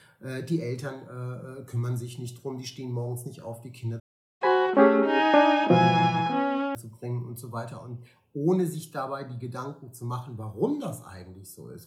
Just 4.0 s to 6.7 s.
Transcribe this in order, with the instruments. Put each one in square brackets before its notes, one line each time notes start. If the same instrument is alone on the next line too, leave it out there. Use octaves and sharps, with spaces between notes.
[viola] F#4 [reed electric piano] C5 G#5 B5
[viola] A3 [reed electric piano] C#4 G4 G#4
[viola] D#4 G#5
[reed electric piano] D4
[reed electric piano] G#2 B2 F3 [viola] E3 G#5
[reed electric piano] B3 [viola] C#4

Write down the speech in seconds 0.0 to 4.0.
Äh, die Eltern äh, kümmern sich nicht drum, die stehen morgens nicht auf, die Kinder